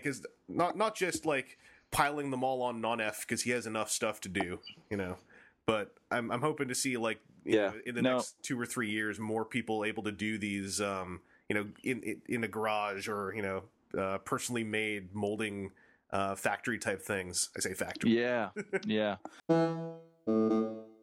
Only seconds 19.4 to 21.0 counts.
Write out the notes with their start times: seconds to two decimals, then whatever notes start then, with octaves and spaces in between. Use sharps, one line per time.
19.49 E3
20.27 A2
20.50 A2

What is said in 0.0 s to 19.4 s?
is not not just like piling them all on non F because he has enough stuff to do, you know. But I'm I'm hoping to see like Yeah. know, in the No. next two or three years more people able to do these um you know in in, a garage or you know uh, personally made molding uh, factory type things. I say factory. Yeah, yeah.